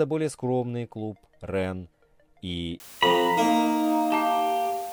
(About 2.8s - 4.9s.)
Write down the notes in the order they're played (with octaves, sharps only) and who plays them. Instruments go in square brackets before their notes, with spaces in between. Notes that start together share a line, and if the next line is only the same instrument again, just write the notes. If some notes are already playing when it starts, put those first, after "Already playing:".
[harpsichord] F2 [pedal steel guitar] A#5 B5
[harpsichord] A#3 [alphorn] D#4
[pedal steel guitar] G4 [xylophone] F5 A5